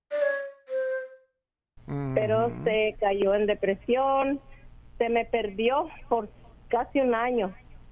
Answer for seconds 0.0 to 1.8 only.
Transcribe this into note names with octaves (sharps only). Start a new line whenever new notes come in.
D5
C#5
C5